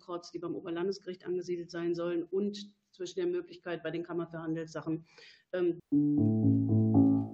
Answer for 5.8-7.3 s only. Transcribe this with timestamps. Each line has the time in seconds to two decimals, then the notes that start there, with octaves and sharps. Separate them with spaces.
5.92 D3
6.18 A2
6.43 A1
6.69 A2
6.94 A1